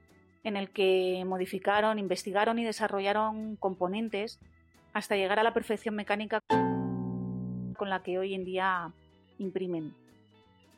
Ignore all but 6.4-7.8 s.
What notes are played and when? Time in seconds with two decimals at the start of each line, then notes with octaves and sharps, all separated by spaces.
6.50 B1 E2 C4 A4 A5